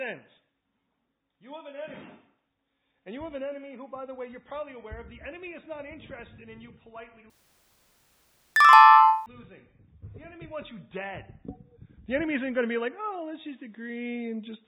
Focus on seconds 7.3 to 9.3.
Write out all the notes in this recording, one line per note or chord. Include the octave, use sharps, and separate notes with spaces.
A5 C6 D6 E6 A6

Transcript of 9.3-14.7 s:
losing. The enemy wants you dead. The enemy isn't going to be like, oh, let's just agree and just,